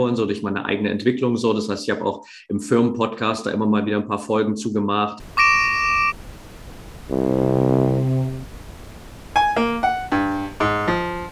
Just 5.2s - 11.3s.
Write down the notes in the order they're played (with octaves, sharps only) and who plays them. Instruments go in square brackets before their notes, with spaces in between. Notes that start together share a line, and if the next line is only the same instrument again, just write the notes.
[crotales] C#6 D6 A#6 D7 E7
[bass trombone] C2 [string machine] C3
[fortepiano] G#5
A#3
F#5
G2
G#2
F3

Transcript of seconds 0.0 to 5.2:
wollen, so durch meine eigene Entwicklung so. Das heißt, ich habe auch im Firmenpodcast da immer mal wieder ein paar Folgen zugemacht.